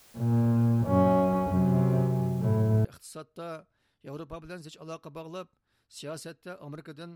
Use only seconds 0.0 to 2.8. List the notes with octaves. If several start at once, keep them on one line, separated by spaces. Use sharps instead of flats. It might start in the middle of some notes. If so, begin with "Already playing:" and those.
A#2
F#2 C#4
F#2 C3
A2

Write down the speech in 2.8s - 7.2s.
iqtisodda yevropa bilan zich aloqa bog'lab siyosatda amerikadan